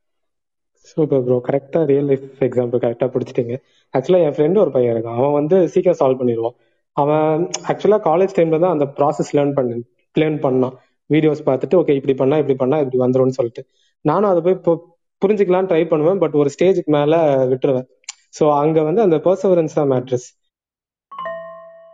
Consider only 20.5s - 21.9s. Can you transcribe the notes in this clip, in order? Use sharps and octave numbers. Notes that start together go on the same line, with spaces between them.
C#6
C6
E5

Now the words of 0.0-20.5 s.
super bro கரெக்டா ரியல் லைஃப் எக்ஸாம்பிள் கரெக்டா பிடிச்சிட்டீங்க. ஆக்சுவலா என் friend ஒரு பையன் இருக்கான். அவன் வந்து சீக்கிரம் சால்வ் பண்ணிடுவான். அவன் ஆக்சுவலா காலேஜ் டைம்ல தான் அந்த ப்ராசஸ் லேர்ன் பண்ண லேர்ன் பண்ணான். வீடியோஸ் பார்த்துட்டு ஓகே இப்படி பண்ணா இப்படி பண்ணா இப்படி வந்துரும்னு சொல்லிட்டு. நானும் அதை போய் இப்போ புரிஞ்சுக்கலாம் ட்ரை பண்ணுவேன் பட் ஒரு ஸ்டேஜுக்கு மேல விட்டுருவேன். ஸோ அங்க வந்து அந்த பர்சவரன்ஸ் தான் மேட்ரஸ்